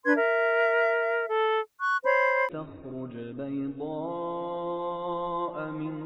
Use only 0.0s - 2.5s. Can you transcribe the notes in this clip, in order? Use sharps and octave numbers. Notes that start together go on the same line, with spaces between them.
D4 B4 C6 G#6
A#4 E5
A4
C#6 F#6
C5 C#5 B5